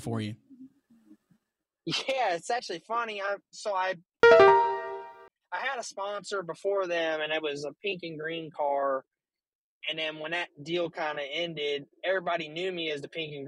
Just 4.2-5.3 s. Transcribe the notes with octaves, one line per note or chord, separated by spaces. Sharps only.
A#4
E5
G4
A#5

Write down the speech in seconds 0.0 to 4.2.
for you. Yeah, it's actually funny. I so I